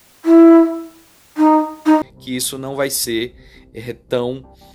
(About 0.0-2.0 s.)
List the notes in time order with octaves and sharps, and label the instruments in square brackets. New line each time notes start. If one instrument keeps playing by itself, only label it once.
[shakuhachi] E4
D#4
D#4